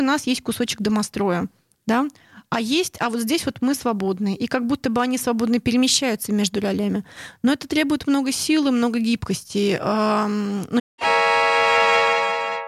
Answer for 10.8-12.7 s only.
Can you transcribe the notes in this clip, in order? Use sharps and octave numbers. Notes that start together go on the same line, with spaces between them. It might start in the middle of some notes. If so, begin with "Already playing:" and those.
A#4 C#5 E5 G#5 A#5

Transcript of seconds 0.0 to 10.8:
у нас есть кусочек домостроя, да, а есть, а вот здесь вот мы свободны. И как будто бы они свободно перемещаются между ролями. Но это требует много силы, много гибкости. Но